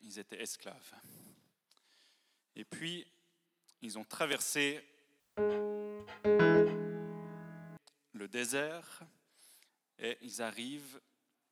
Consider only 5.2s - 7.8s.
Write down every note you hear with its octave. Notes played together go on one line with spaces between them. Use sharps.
G#3
G#3
E3
G#3